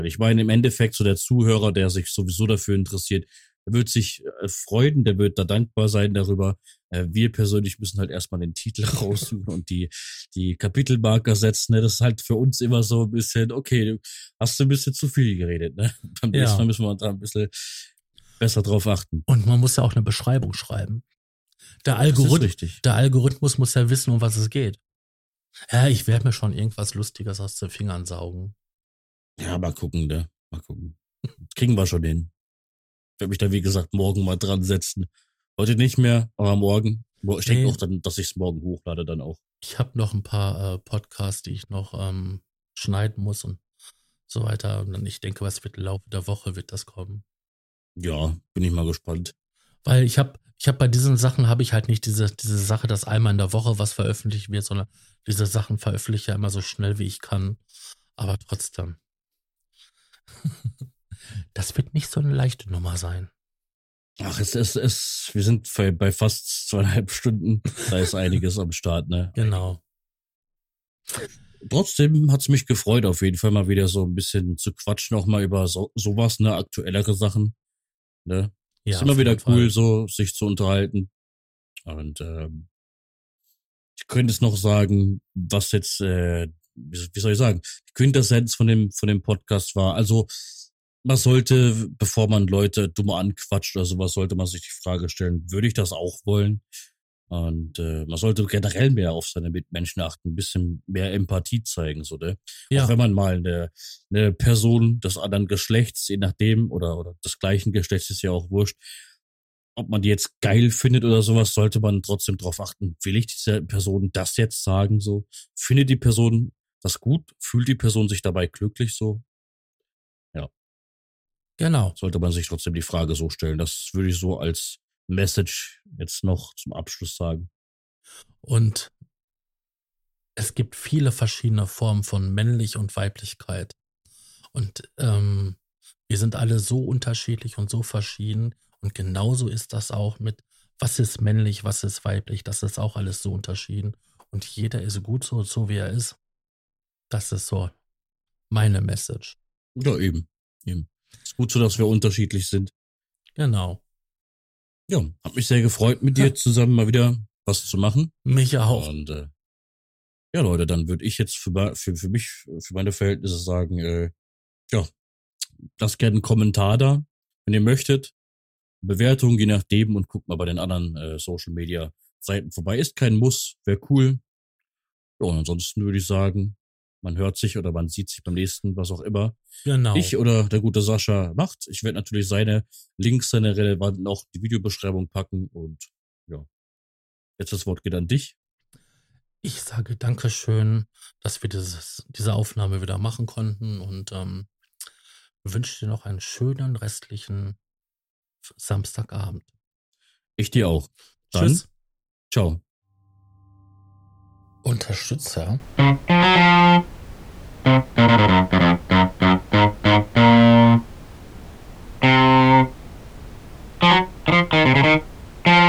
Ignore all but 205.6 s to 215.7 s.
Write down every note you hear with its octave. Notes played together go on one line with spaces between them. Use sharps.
C#3
F3
F#3
F3
C3
A#2
A#2
G#2
F#2
F#2
F2
F#2
F#2
G#2
G#2
A#2
C3
F3
F#3
D#3
F3
D#3
C3
C#3
D#3
F3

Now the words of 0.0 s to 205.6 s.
Ich meine, im Endeffekt so der Zuhörer, der sich sowieso dafür interessiert, wird sich äh, freuen, der wird da dankbar sein darüber. Äh, wir persönlich müssen halt erstmal den Titel raussuchen und die, die Kapitelmarker setzen. Ne? Das ist halt für uns immer so ein bisschen, okay, du hast du ein bisschen zu viel geredet. Ne? Beim Ja. nächsten Mal müssen wir da ein bisschen besser drauf achten. Und man muss ja auch eine Beschreibung schreiben. Der, Algorith richtig. der Algorithmus muss ja wissen, um was es geht. Ja, ich werde mir schon irgendwas Lustiges aus den Fingern saugen. Ja, mal gucken, ne? Mal gucken. Kriegen wir schon hin. Ich werde mich da, wie gesagt, morgen mal dran setzen. Heute nicht mehr, aber morgen. Ich denke Nee. auch dann, dass ich es morgen hochlade dann auch. Ich habe noch ein paar äh, Podcasts, die ich noch ähm, schneiden muss und so weiter. Und dann ich denke, was wird im Laufe der Woche wird das kommen. Ja, bin ich mal gespannt. Weil ich habe ich habe bei diesen Sachen habe ich halt nicht diese diese Sache, dass einmal in der Woche was veröffentlicht wird, sondern diese Sachen veröffentliche ich ja immer so schnell wie ich kann. Aber trotzdem. das wird nicht so eine leichte Nummer sein. Ach, es ist, es, wir sind bei fast zweieinhalb Stunden. Da ist einiges am Start, ne? Genau. Trotzdem hat's mich gefreut, auf jeden Fall mal wieder so ein bisschen zu quatschen, auch mal über so, sowas, ne, aktuellere Sachen. Ne? Ja, ist immer wieder cool, Fall. so sich zu unterhalten. Und ähm, ich könnte es noch sagen, was jetzt, äh, wie wie soll ich sagen, die Quintessenz von dem von dem Podcast war. Also man sollte, bevor man Leute dumm anquatscht oder sowas, sollte man sich die Frage stellen: Würde ich das auch wollen? Und äh, man sollte generell mehr auf seine Mitmenschen achten, ein bisschen mehr Empathie zeigen, so ne? Ja. Auch wenn man mal eine, eine Person des anderen Geschlechts, je nachdem, oder, oder des gleichen Geschlechts ist ja auch wurscht, ob man die jetzt geil findet oder sowas, sollte man trotzdem darauf achten, will ich dieser Person das jetzt sagen, so? Findet die Person das gut? Fühlt die Person sich dabei glücklich so? Genau. Sollte man sich trotzdem die Frage so stellen. Das würde ich so als Message jetzt noch zum Abschluss sagen. Und es gibt viele verschiedene Formen von männlich und Weiblichkeit. Und ähm, wir sind alle so unterschiedlich und so verschieden. Und genauso ist das auch mit, was ist männlich, was ist weiblich. Das ist auch alles so unterschieden. Und jeder ist gut so, so wie er ist. Das ist so meine Message. Ja, eben. eben. Ist gut so, dass wir unterschiedlich sind. Genau. Ja, hab mich sehr gefreut, mit dir zusammen mal wieder was zu machen. Mich auch. Und äh, ja, Leute, dann würde ich jetzt für, für, für mich, für meine Verhältnisse sagen, äh, ja, lasst gerne einen Kommentar da, wenn ihr möchtet. Bewertung, je nachdem, und guckt mal bei den anderen äh, Social Media Seiten vorbei. Ist kein Muss, wäre cool. Ja, und ansonsten würde ich sagen, man hört sich oder man sieht sich beim nächsten, was auch immer Genau. ich oder der gute Sascha macht. Ich werde natürlich seine Links, seine relevanten auch die Videobeschreibung packen und ja. Jetzt das Wort geht an dich. Ich sage Dankeschön, dass wir dieses, diese Aufnahme wieder machen konnten und ähm, wünsche dir noch einen schönen restlichen Samstagabend. Ich dir auch. Dann, Tschüss. ciao. Unterstützer